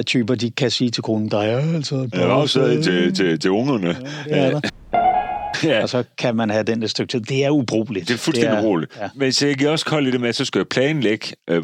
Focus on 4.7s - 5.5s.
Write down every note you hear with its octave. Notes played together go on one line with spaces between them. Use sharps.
F5
F#5
G#5